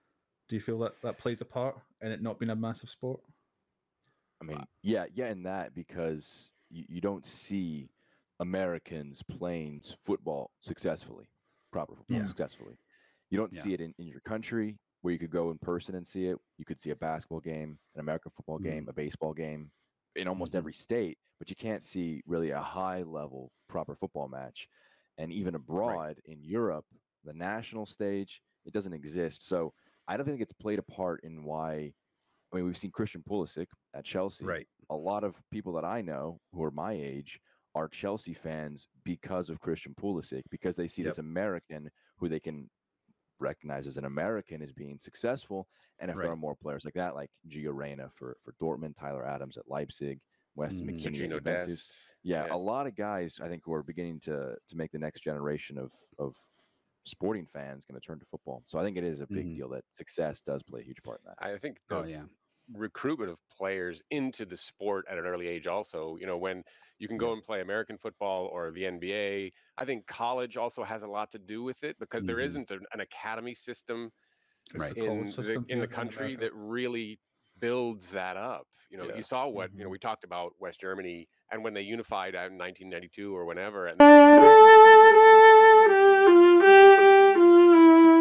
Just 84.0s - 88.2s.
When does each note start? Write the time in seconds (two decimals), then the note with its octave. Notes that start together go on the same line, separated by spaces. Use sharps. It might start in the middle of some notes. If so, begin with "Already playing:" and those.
Already playing: D4
84.41 A4
85.14 A4
85.90 G4
86.27 F4
86.64 G4
87.01 G4
87.38 F4
87.75 E4